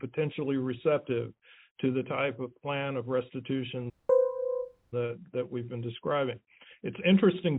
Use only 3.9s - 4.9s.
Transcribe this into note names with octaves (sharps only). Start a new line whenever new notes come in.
B4 C5